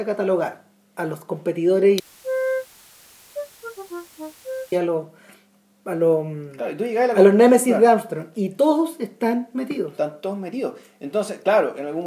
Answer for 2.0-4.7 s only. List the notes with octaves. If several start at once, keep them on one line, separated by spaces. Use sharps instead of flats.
C5
D5
A#4
G4
F4
D#4
C5